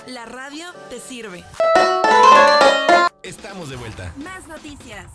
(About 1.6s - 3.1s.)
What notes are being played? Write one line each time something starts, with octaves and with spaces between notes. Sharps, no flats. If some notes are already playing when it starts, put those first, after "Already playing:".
Already playing: E5
F#4
A4
B4
C5
D4 C#5
D5
C#4 D#5
F4 F5